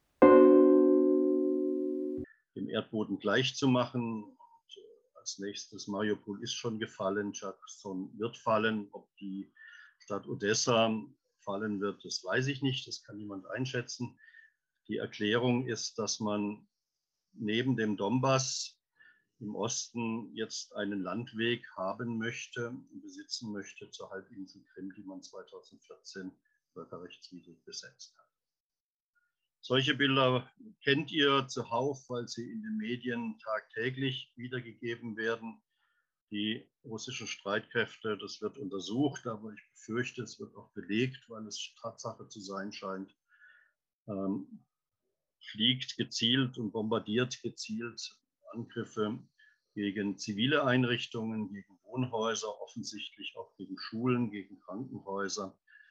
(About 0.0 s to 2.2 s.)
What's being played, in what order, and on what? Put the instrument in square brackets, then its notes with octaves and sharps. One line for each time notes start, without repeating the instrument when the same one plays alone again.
[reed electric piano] B3 D4 F#4 C5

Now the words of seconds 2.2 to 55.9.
dem Erdboden gleichzumachen. Und äh, als nächstes Mariupol ist schon gefallen, Cherson wird fallen. Ob die Stadt Odessa fallen wird, das weiß ich nicht, das kann niemand einschätzen. Die Erklärung ist, dass man neben dem Donbass im Osten jetzt einen Landweg haben möchte besitzen möchte zur Halbinsel Krim, die man 2014 völkerrechtswidrig besetzt hat. Solche Bilder kennt ihr zuhauf, weil sie in den Medien tagtäglich wiedergegeben werden. Die russischen Streitkräfte, das wird untersucht, aber ich befürchte, es wird auch belegt, weil es Tatsache zu sein scheint, ähm, fliegt gezielt und bombardiert gezielt Angriffe gegen zivile Einrichtungen, gegen Wohnhäuser, offensichtlich auch gegen Schulen, gegen Krankenhäuser.